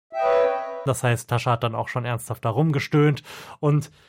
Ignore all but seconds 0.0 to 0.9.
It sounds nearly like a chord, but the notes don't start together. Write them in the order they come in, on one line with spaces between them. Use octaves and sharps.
E5 G5 D#5 B4 C#5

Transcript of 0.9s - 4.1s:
Das heißt, Tascha hat dann auch schon ernsthaft da rumgestöhnt und